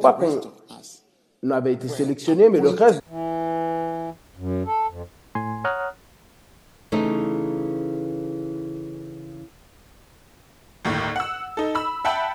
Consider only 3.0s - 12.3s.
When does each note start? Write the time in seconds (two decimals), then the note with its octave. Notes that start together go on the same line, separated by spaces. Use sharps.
3.08 E3
4.37 F#2
4.66 A4
4.87 F2
5.35 A2 G#5 C6
5.64 C#5 F#5 A#5 D#6 F6 F#6
6.92 C#3 E3 A3 D#4
10.85 G1 D#2 A2
11.16 F#5 E6
11.57 D#4 A4
11.75 B5 E6
12.05 E5 F#5 G5 A5 B5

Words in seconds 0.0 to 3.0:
pas qu'on avait été sélectionné, mais le reste